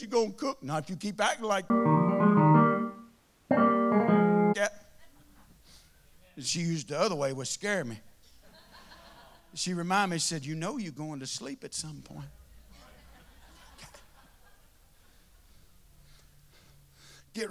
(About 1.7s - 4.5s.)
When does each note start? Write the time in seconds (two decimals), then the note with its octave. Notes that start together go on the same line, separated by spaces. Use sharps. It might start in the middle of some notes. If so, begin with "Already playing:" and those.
Already playing: G3 A#3
1.85 D#3
1.97 F3
2.08 G3
2.20 F3 G#3
2.37 D#3 G3
2.54 G3 A#3
3.51 C4
3.57 G3 A#3
3.92 G#3
4.00 A#3
4.08 F3 G#3